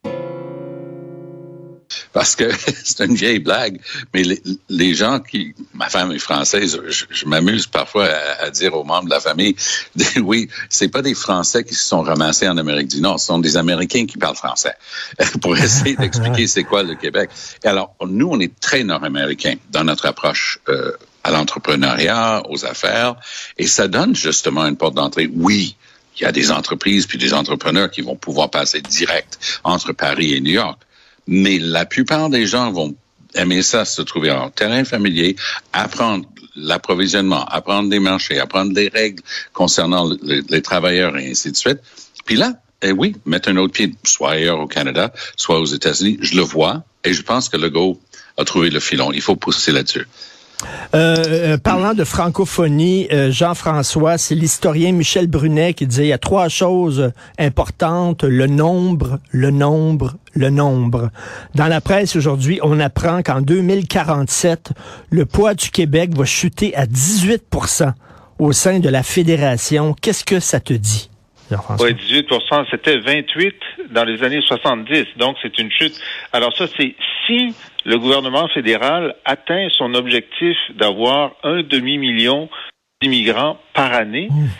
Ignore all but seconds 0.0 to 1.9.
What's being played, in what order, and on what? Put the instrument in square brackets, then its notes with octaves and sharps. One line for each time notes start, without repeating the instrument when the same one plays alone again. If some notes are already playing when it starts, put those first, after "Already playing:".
[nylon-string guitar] C#3 E3 F3 B3 C#4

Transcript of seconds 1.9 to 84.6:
parce que c'est une vieille blague, mais les, gens qui, ma femme est française, je, m'amuse parfois à, dire aux membres de la famille, oui, c'est pas des Français qui se sont ramassés en Amérique du Nord, ce sont des Américains qui parlent français pour essayer d'expliquer c'est quoi le Québec. Et alors, nous, on est très nord-américains dans notre approche. Euh, à l'entrepreneuriat, aux affaires, et ça donne justement une porte d'entrée. Oui, il y a des entreprises puis des entrepreneurs qui vont pouvoir passer direct entre Paris et New York, mais la plupart des gens vont aimer ça, se trouver en terrain familier, apprendre l'approvisionnement, apprendre des marchés, apprendre des règles concernant les, travailleurs et ainsi de suite. Puis là, eh oui, mettre un autre pied, soit ailleurs au Canada, soit aux États-Unis, je le vois, et je pense que le a trouvé le filon. Il faut pousser là-dessus. Euh, euh, parlant de francophonie, euh, Jean-François, c'est l'historien Michel Brunet qui disait il y a trois choses importantes, le nombre, le nombre, le nombre. Dans la presse aujourd'hui, on apprend qu'en 2047, le poids du Québec va chuter à 18% au sein de la fédération. Qu'est-ce que ça te dit? Oui, 18% c'était 28 dans les années 70. Donc, c'est une chute. Alors ça, c'est si le gouvernement fédéral atteint son objectif d'avoir un demi-million d'immigrants par année mmh.